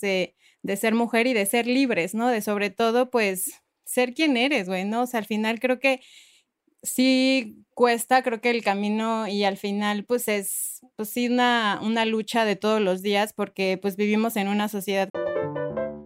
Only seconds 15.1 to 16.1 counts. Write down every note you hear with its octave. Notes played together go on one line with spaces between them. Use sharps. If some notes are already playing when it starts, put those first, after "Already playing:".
F3 B4 D5
D5
A4 C5
D3
B4 D5
D2
C5 E5